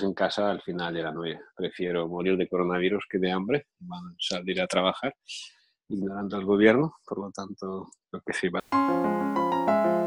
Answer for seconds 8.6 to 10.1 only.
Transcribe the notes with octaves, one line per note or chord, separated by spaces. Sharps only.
C#4 C6
F3
G#3
C#4
F3 B5
C#4 A#5
G#3 E5
F3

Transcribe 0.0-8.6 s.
en casa, al final dirán, oye, prefiero morir de coronavirus que de hambre, van a salir a trabajar ignorando al gobierno, por lo tanto, creo que sí va